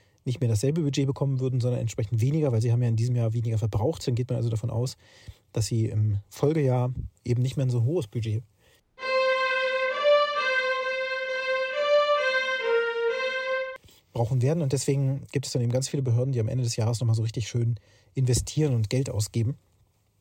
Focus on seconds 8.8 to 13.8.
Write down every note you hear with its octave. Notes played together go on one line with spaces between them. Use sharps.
C5
D5
C5
C5
C5
D5
C5
A#4
C5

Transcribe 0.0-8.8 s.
nicht mehr dasselbe Budget bekommen würden, sondern entsprechend weniger, weil sie haben ja in diesem Jahr weniger verbraucht. Dann geht man also davon aus, dass sie im Folgejahr eben nicht mehr ein so hohes Budget